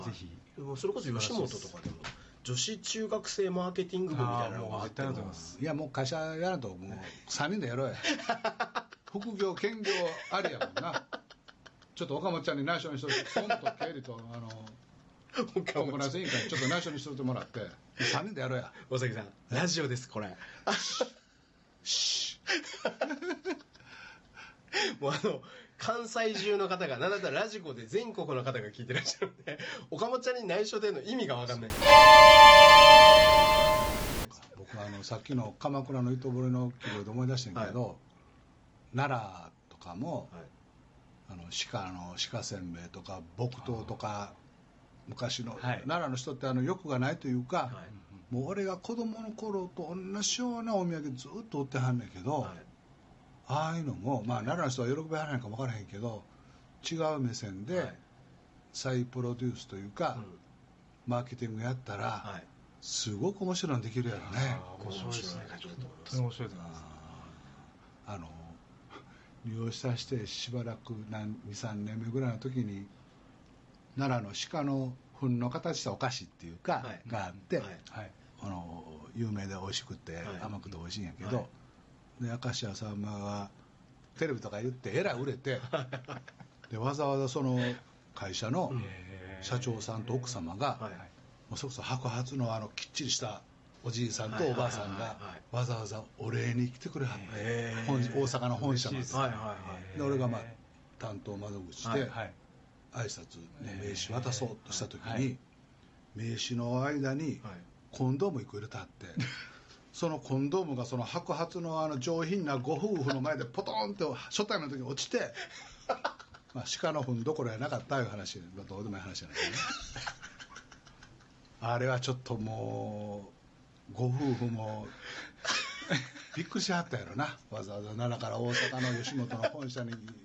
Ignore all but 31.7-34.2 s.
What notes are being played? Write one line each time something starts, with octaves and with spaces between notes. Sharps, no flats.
D5 D#5 A5 C6